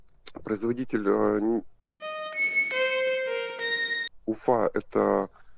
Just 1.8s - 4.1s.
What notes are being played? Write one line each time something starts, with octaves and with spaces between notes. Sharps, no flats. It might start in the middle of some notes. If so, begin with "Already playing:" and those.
D#5
C#7
C5
A#4
A#6